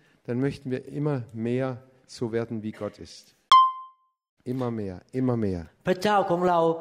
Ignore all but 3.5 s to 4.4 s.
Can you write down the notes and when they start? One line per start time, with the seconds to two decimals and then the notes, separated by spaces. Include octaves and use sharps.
3.52 C6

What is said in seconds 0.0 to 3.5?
dann möchten wir immer mehr so werden, wie Gott ist.